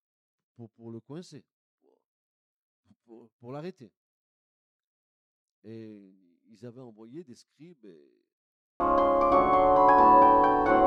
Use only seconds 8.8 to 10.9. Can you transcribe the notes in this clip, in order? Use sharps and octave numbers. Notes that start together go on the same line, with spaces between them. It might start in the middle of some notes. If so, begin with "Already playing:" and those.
Already playing: F3 G#3 C#4 D#4
C6
D6
D3 F#3 A3 D4 C#6
C6
B5
G#5
A2 F#3 B3 A5
G5
G5
A2 F#3 A3 C4 F#5